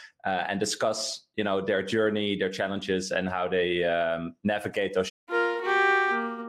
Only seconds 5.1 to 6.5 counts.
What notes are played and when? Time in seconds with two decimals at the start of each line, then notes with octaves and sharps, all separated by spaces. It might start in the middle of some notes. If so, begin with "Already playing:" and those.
5.30 F4 A#4
5.61 F#4 G4
6.11 A#3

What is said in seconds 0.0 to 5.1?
uh, and discuss, you know, their journey, their challenges, and how they um, navigate those